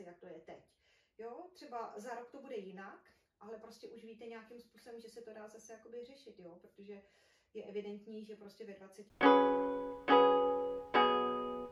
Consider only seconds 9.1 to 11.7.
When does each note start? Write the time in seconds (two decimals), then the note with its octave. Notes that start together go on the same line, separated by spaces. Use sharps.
9.21 F#3 C#4 G#4 B4
10.08 F#3 C#4 G#4 B4
10.94 B2 F#3 B3 G#4